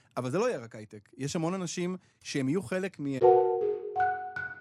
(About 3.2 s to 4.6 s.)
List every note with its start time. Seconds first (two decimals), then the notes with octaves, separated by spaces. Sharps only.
3.21 F#4 A#4 B4 F#5 A5
3.61 G#4
3.96 F#5 F#6
4.36 F#6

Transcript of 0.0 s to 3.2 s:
אבל זה לא יהיה רק הייטק. יש המון אנשים שהם יהיו חלק